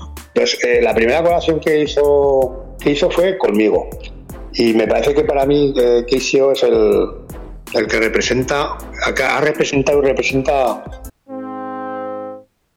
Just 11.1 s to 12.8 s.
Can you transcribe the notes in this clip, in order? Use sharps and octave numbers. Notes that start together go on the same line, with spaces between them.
G#2 C4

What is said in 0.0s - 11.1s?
Entonces, eh, la primera colaboración que hizo, que hizo fue conmigo. Y me parece que para mí eh, Keisio es el, el que representa, ha representado y representa